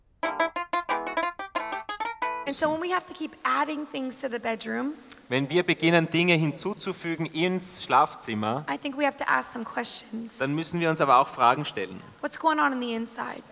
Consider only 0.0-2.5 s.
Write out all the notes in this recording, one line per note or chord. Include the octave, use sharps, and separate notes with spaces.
D3 G3 A#3 E4
E4
F4
F4
E3 G#3 B3 G4
F#4
E4
F4
G4
E3 A3 F4
G4
G#4
A4
A#4
E3 A3 B4